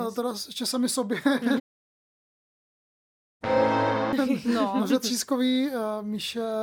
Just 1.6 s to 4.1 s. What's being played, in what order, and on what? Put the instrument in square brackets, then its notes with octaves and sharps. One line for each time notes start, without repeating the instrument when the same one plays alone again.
[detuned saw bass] A2 [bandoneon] E3 C4 D#4 [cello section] A3 C#4 [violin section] C5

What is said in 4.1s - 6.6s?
No. Nože Třískový, eh, Míše